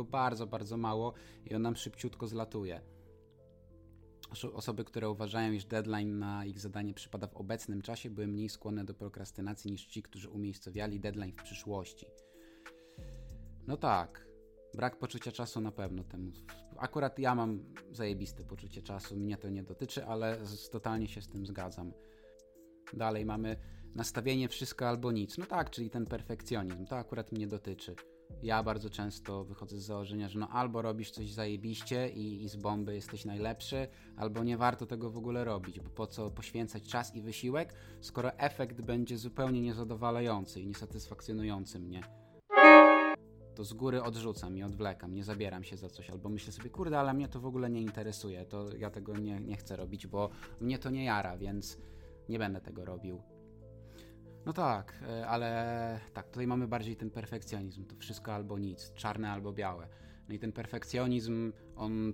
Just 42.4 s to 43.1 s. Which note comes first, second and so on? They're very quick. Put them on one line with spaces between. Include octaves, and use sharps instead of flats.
G#4 G4 C#5 D5 D#4